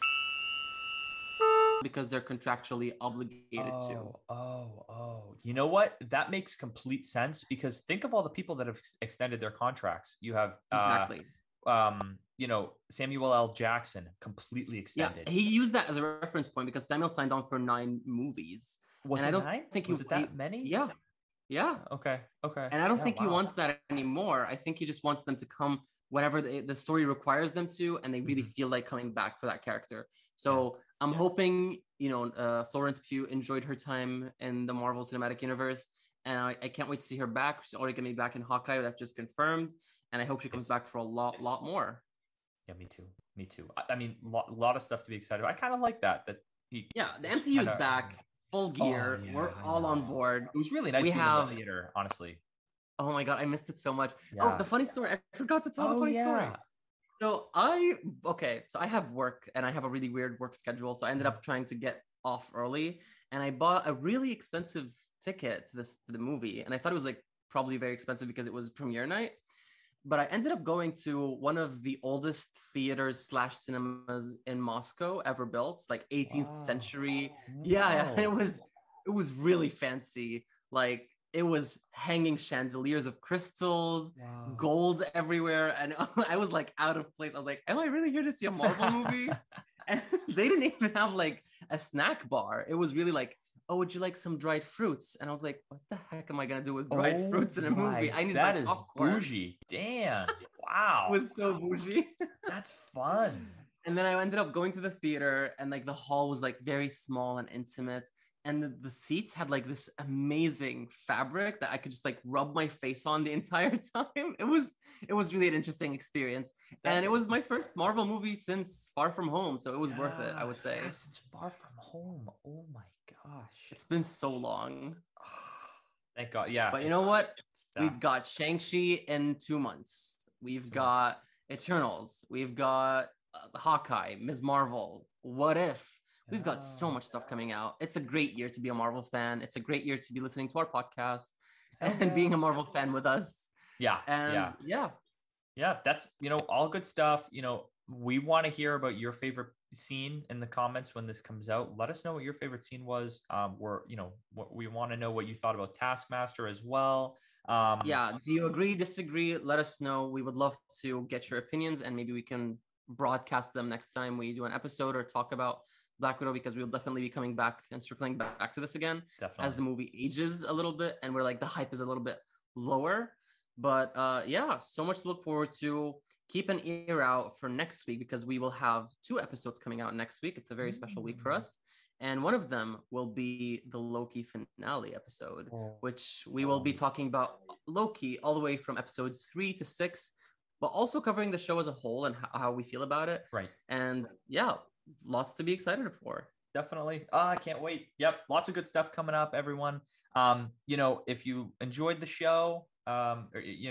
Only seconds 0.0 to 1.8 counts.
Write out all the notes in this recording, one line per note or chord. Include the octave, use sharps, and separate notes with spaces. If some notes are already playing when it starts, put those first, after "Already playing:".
E6 E7 F7
A4 D#6